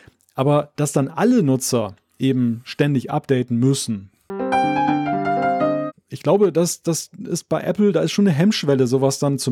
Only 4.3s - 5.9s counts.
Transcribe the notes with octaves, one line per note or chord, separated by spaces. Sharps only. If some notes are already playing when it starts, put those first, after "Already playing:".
Already playing: G3
C4
G5
D3
G#5
D3 G5
F5
G3
F5
C4
F5
D3 D#5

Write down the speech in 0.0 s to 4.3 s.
Aber dass dann alle Nutzer eben ständig updaten müssen.